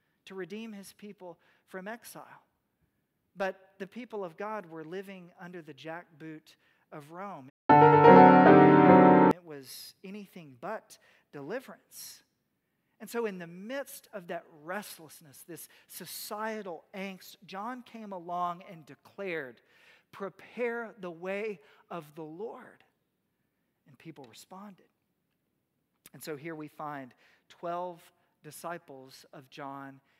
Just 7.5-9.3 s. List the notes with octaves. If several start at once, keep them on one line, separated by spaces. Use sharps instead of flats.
D3 A4
A#4
A4
F#3 C4 A#4
F#4 A4
D3 D#4 G4
F#3 C4